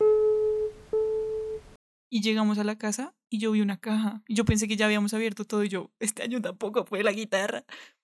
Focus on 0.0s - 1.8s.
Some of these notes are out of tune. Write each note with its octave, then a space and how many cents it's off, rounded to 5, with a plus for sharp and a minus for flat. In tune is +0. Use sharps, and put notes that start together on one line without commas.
A4 -45
A4 -15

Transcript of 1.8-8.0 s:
Y llegamos a la casa y yo vi una caja. Y yo pensé que ya habíamos abierto todo y yo, este año tampoco fue la guitarra.